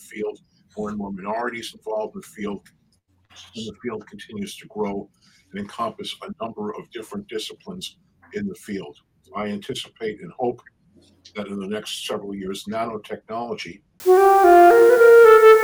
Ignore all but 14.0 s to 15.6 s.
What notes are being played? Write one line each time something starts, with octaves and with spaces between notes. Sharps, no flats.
F#4
G4
F4
A#4
B4
A#4
A4
A4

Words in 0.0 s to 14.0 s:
field, more and more minorities involved in the field, and the field continues to grow and encompass a number of different disciplines in the field. I anticipate and hope that in the next several years, nanotechnology,